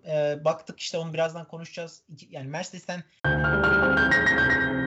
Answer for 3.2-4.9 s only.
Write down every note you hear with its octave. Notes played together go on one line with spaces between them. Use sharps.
D2 G6
F6
G3
F6
C4 F6
G6
C4 A#6
A#6
C3 G6
A#6
C3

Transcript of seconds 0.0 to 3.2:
E, baktık işte onu birazdan konuşacağız. Yani Mercedes'ten